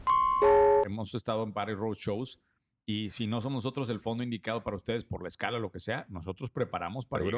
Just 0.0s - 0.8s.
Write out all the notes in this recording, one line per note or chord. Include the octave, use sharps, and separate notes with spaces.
C6 C#6
G#4 C#5 A5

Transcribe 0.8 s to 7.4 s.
Hemos estado en varios road shows y si no somos nosotros el fondo indicado para ustedes por la escala o lo que sea, nosotros preparamos para Seguro.